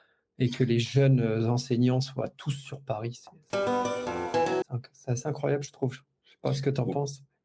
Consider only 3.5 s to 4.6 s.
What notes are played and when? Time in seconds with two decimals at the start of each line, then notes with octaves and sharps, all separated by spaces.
3.53 G3
3.67 B3
3.85 D5
4.07 F2
4.34 E3
4.46 F#3